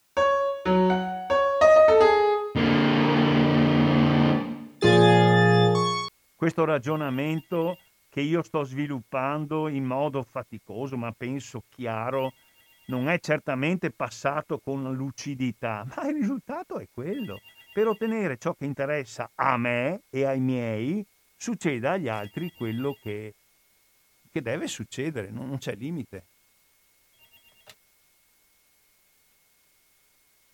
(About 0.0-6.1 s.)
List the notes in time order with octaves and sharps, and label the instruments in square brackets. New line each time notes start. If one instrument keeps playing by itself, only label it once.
[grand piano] C#5
F#3
F#5
C#5
D#5
D#5
A4
G#4
[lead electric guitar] D3 A#3
[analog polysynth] A#2 F3 G#4 A6
C#6